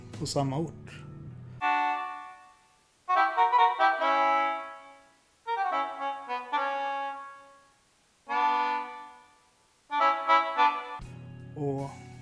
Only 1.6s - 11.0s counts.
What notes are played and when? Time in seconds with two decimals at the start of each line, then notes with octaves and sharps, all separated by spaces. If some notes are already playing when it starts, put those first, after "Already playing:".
Already playing: D4 F#4
3.09 F#4
3.16 E4 G4
3.37 F#4 A#4
3.53 B4
3.58 F#4 A#4
3.80 E4 G4
4.01 C#4 E4
5.47 A#4
5.56 G4
5.64 F#4
5.72 C#4 E4
6.00 C#4
6.29 B3
6.52 D4
6.57 C#4
8.29 B3 D4
9.91 D4
10.00 C#4 E4
10.28 C#4 E4
10.57 B3 D4